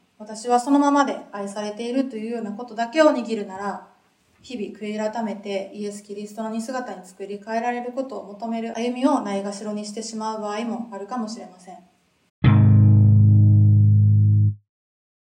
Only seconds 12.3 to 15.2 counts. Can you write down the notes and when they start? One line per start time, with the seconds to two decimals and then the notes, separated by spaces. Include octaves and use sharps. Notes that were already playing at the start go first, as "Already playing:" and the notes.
12.44 G#2 C3 D#3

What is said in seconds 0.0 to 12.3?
私はそのままで愛されているというようなことだけを握るなら、日々悔い改めてイエス・キリストの似姿に作り変えられることを求める歩みをないがしろにしてしまう場合もあるかもしれません。